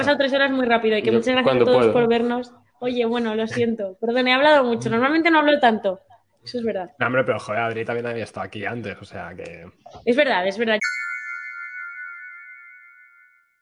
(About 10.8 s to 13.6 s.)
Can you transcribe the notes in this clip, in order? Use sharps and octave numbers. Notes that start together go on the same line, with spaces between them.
F6 F#6 A6 C7 C#7